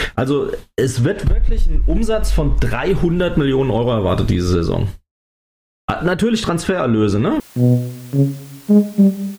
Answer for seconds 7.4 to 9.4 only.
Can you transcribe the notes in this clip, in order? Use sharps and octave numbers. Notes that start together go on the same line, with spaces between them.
B2
C#3
G#3
G3